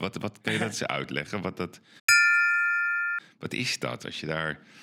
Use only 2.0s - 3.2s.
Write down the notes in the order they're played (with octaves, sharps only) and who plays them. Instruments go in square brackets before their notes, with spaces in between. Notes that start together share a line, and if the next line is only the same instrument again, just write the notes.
[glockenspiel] F6 A6 D7 D#7